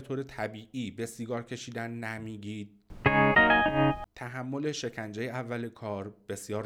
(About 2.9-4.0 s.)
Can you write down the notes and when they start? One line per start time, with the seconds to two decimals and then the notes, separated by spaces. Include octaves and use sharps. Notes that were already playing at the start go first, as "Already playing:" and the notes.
3.06 C#3 G#3 D#4 G#4 C#5
3.36 F#3 A#3 D#4 A#4 D#5
3.50 D#5 G#5
3.66 C#3 A#3 D#4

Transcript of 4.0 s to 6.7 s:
تحمل شکنجه اول کار بسیار